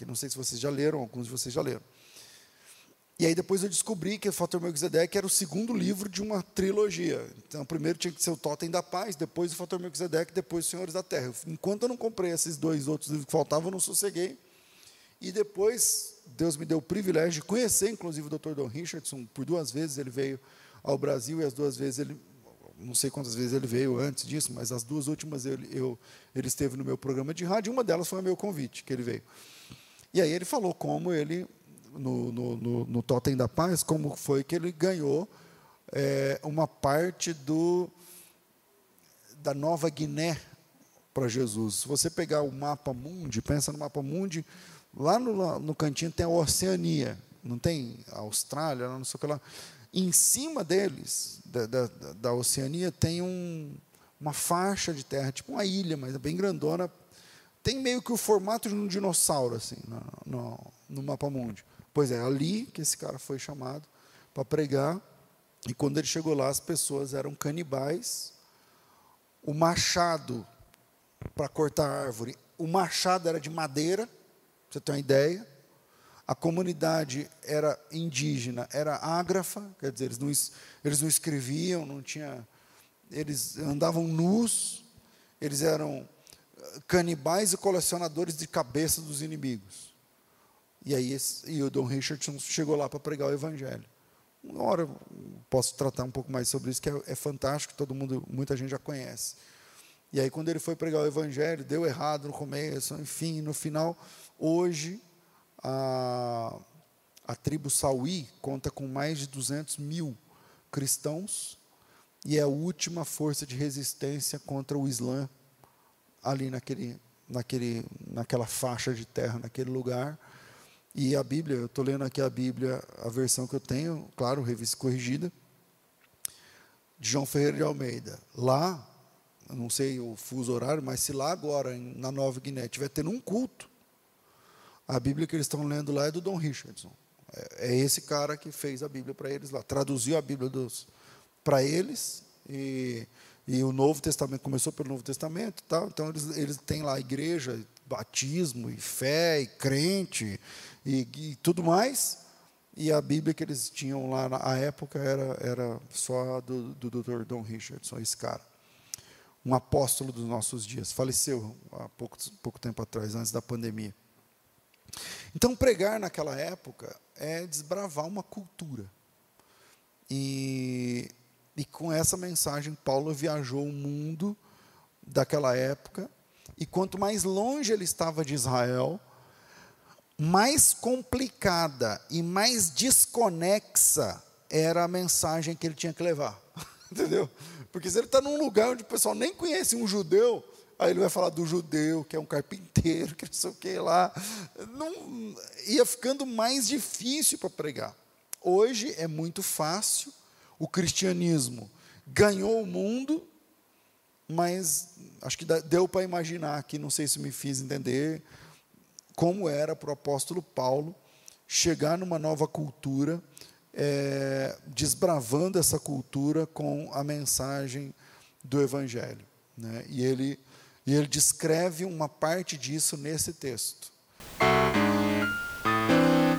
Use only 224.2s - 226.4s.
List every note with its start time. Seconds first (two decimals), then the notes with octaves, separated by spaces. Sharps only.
224.40 C2 F#4 A4 E5 C#6 C7
224.74 G#2 G#3 D4
225.22 F6
225.65 A2 D#6 A6
225.89 E3 C4 D4